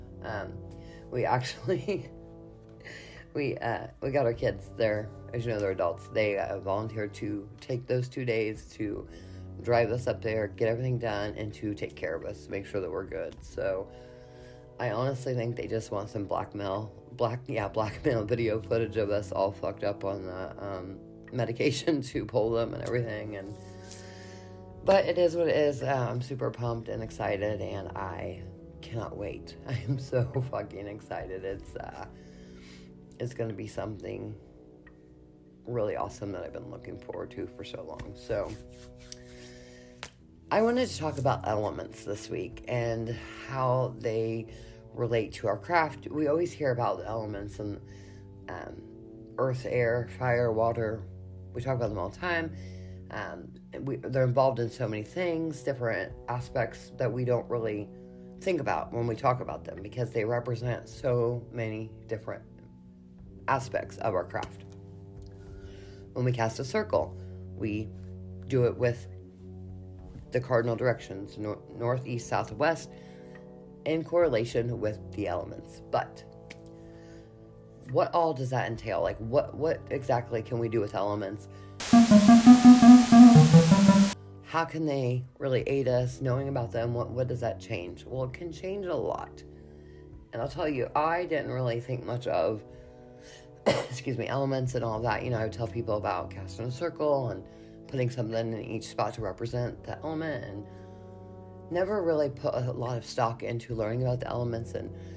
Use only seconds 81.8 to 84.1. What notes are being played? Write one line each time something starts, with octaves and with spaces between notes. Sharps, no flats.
A#3
G#3
A#3
B3
B3
A#3
B3
A#3
B3
A#3
D#3
E3
G3
G3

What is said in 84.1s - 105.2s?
How can they really aid us knowing about them what, what does that change well it can change a lot and i'll tell you i didn't really think much of excuse me elements and all that you know i would tell people about casting a circle and putting something in each spot to represent the element and never really put a lot of stock into learning about the elements and